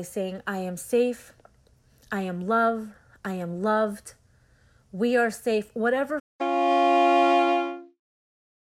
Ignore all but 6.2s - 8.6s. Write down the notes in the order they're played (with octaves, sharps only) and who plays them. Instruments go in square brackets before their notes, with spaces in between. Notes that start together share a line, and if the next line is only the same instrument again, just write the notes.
[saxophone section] C#4 F4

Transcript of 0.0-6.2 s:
saying, I am safe, I am love, I am loved, we are safe, whatever